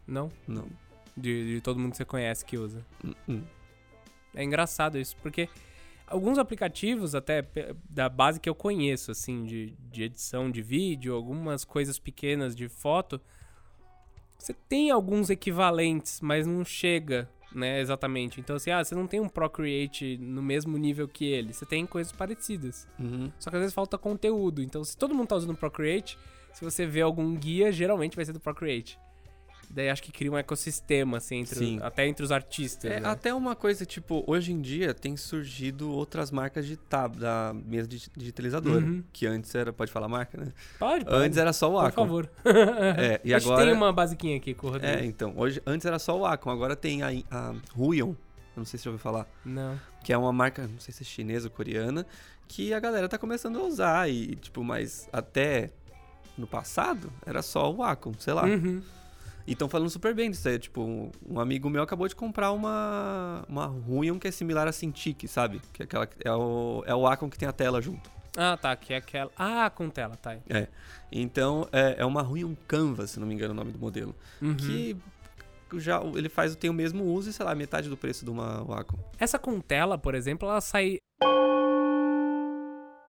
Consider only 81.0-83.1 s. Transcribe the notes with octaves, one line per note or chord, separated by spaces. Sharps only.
D4 C5 G#5 C#6 G7